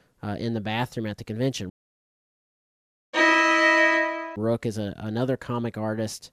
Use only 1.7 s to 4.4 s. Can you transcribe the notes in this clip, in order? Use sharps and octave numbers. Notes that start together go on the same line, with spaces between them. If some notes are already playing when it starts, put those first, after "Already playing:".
E4 D#5